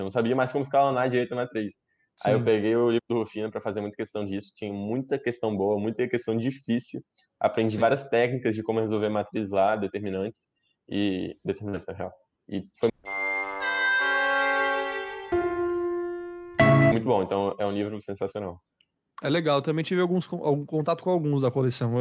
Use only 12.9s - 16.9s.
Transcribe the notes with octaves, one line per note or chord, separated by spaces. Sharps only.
G2 C7
C5 B5
C#4 G4 A4
F4
A2 C#3 E4 E5 C#6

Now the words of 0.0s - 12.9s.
Eu não sabia mais como escalonar direito a matriz. Sim. Aí eu peguei o livro do Rufino para fazer muita questão disso. Tinha muita questão boa, muita questão difícil. Aprendi Sim. várias técnicas de como resolver matrizes lá, determinantes e determinantes na real. E foi Sim.